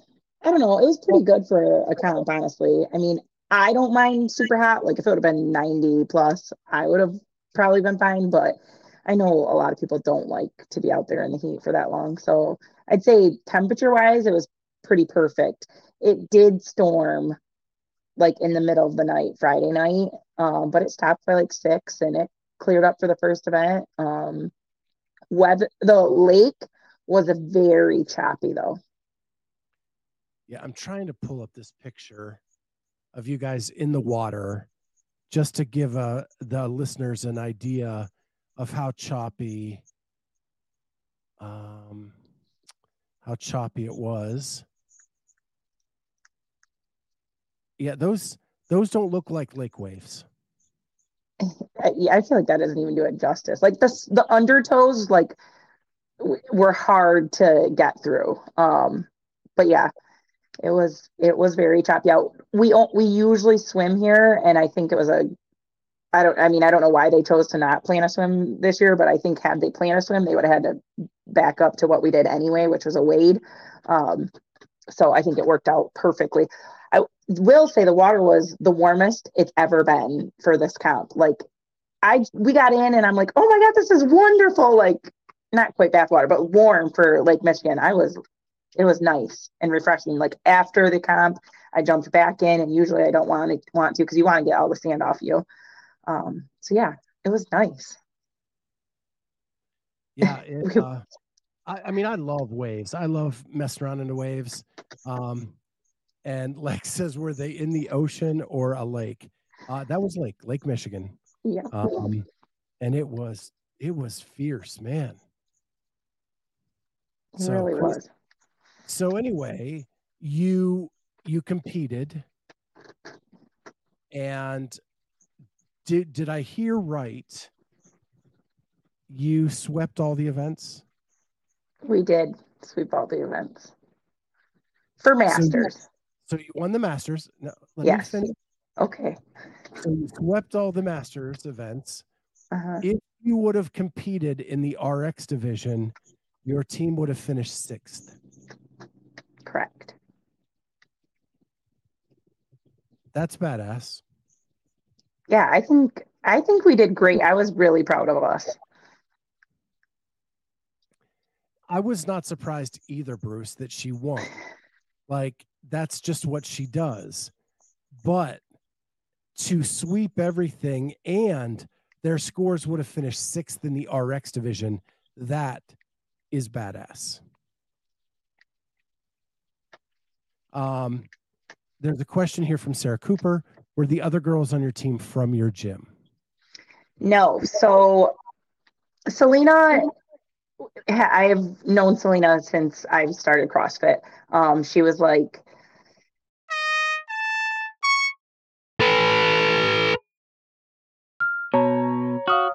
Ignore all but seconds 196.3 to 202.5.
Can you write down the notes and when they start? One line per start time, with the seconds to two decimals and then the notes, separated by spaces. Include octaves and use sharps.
196.49 D#5
197.09 A5
197.83 C#6
198.80 A4 B4
201.20 F6
201.54 B2 C#5 A5 A#5
202.28 F#4 F5 D#6 F6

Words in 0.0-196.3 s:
don't know. It was pretty good for a comp, honestly. I mean, I don't mind super hot. Like if it would have been 90 plus, I would have probably been fine. But I know a lot of people don't like to be out there in the heat for that long. So I'd say temperature wise, it was pretty perfect. It did storm like in the middle of the night, Friday night. Um, but it stopped by like six and it cleared up for the first event. Um, weather, the lake was a very choppy though. Yeah, I'm trying to pull up this picture of you guys in the water just to give uh, the listeners an idea of how choppy um how choppy it was. Yeah, those those don't look like lake waves. I, I feel like that doesn't even do it justice. Like the the undertows, like were hard to get through. Um, but yeah, it was it was very choppy out. We we usually swim here, and I think it was a. I don't. I mean, I don't know why they chose to not plan a swim this year, but I think had they planned a swim, they would have had to back up to what we did anyway, which was a wade. Um, so I think it worked out perfectly. I will say the water was the warmest it's ever been for this comp. Like I we got in and I'm like, oh my god, this is wonderful. Like not quite bathwater, but warm for Lake Michigan. I was it was nice and refreshing. Like after the comp, I jumped back in and usually I don't want to want to because you want to get all the sand off you. Um so yeah, it was nice. Yeah, it, uh, I, I mean, I love waves. I love messing around in the waves. Um, and Lex says, were they in the ocean or a lake? Uh, that was Lake Lake Michigan, Yeah. um, and it was it was fierce, man. it really crazy. was. So anyway, you you competed, and did did I hear right? You swept all the events. We did sweep all the events. For masters. So you won the Masters. No, let Yes. Okay. So you swept all the Masters events. Uh-huh. If you would have competed in the RX division, your team would have finished sixth. Correct. That's badass. Yeah, I think I think we did great. I was really proud of us. I was not surprised either, Bruce, that she won. Like that's just what she does. But to sweep everything and their scores would have finished sixth in the RX division, that is badass. Um, there's a question here from Sarah Cooper. Were the other girls on your team from your gym? No, so Selena, I have known Selena since I've started CrossFit. Um, she was like,